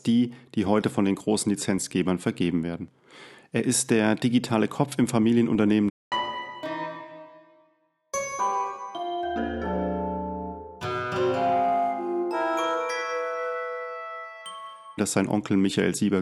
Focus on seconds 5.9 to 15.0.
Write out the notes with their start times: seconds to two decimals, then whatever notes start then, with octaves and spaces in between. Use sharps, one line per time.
6.12 B5
6.63 E3 D#4
8.14 C#5
8.39 G4 B4 B5
8.95 F4 G7
9.23 D#2 E5 G6
9.36 A#3 A4 B4 C5
9.62 F#3 C4 D4 G#4 A4
10.81 B2 B3
11.12 G3 C4 F#4
11.34 G#3 F5
11.97 F4
12.31 E4 A#4 G5 A5
12.57 B4 C#6 D7
12.89 E5 C#6 G#6 B6
14.46 C#6 G7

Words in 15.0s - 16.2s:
das sein Onkel Michael Sieber